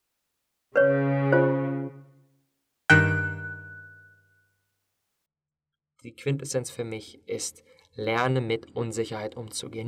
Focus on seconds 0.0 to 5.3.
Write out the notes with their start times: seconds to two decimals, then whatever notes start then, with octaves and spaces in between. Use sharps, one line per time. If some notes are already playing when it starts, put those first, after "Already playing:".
0.76 C#3 B4 C#5
1.32 F4 C5
2.90 G2 D#3 G5 F#6